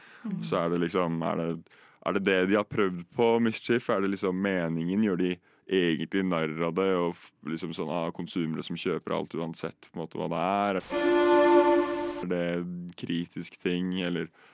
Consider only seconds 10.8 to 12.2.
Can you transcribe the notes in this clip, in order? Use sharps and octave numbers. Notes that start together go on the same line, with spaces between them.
D4 F4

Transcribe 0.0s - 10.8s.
Mm. så er det liksom er det, er det det de har prøvd på Mischief? Er det liksom meningen? Gjør de egentlig narr av det? Og liksom sånn ah, konsumere som kjøper alt uansett på en måte hva det er?